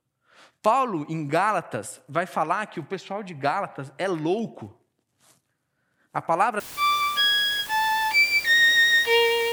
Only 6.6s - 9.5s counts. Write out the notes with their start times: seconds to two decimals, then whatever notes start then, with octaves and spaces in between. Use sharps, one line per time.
6.78 D6
7.17 G#6
7.69 A5
8.13 D7
8.46 A#6
9.07 A#4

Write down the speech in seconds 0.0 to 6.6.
Paulo, em Gálatas, vai falar que o pessoal de Gálatas é louco. A palavra